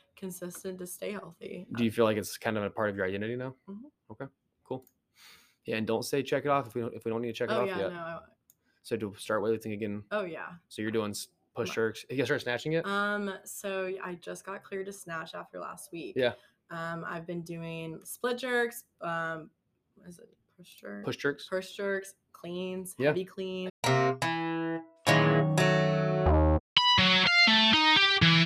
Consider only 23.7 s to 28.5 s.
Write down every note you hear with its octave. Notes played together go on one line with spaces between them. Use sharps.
C3 A#3
E3
F#2 A#2 D#3 E3 G#3 C#5
F#3 A3
D#2
B5
F#3
F5
A3
D#4
G4
E3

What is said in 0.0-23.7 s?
consistent to stay healthy. Do you feel like it's kind of a part of your identity now? Mhm. Okay, cool. Yeah, and don't say check it off if we don't if we don't need to check it oh off yeah, yet. no. So to start weightlifting again. Oh yeah. So you're doing push jerks. You guys start snatching it. Um, so I just got cleared to snatch after last week. Yeah. Um, I've been doing split jerks. Um, what is it push jerks? push jerks. push jerks, cleans, Yeah. heavy cleans.